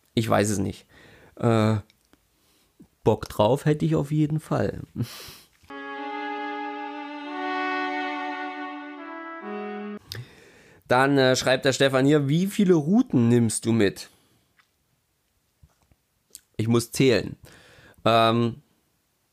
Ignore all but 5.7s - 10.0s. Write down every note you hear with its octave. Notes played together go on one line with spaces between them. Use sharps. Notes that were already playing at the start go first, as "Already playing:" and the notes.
Already playing: C#4 G#4
D4
D4
F#4
E4
G#3 F#4